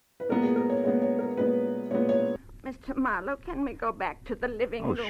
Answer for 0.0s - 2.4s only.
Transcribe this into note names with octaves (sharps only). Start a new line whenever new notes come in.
B4
A#2 G#3 B3 A#4
G#4
A#4
C#5
A#2 G#3 B3 C#5
C#5
A#4
A#2 G#3 B3 B4
A#2 G#3 B3 C#5
C#5